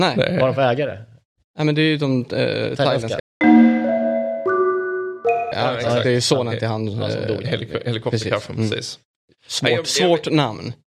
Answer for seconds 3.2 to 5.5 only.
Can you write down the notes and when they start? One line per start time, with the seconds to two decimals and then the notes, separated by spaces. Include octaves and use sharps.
3.41 A#3 D#4 C5
3.84 C#5 E5
4.46 F#4 D6 F#6
5.25 A#4 F5 D#7